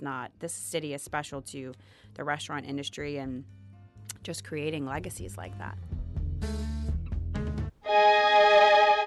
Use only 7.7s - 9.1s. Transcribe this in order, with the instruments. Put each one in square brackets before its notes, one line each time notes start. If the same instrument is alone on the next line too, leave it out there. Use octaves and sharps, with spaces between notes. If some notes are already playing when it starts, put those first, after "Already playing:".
[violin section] G#4 D#5 G#5